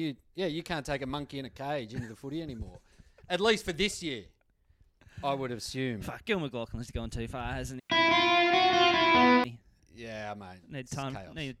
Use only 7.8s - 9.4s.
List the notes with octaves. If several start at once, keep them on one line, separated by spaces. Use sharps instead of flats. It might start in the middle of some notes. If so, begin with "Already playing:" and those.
E4
F4
F#4
F4
E4
B3